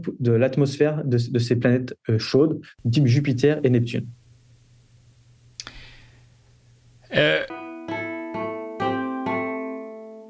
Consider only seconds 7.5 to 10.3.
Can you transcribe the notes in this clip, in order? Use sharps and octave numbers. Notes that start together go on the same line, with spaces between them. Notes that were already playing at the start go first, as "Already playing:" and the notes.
Already playing: B3 E4
E4 A4
A3
C4 G4
A3